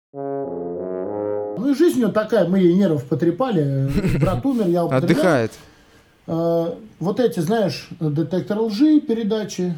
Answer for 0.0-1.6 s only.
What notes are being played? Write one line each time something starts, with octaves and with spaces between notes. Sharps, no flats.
C#3
F2
F#2
G#2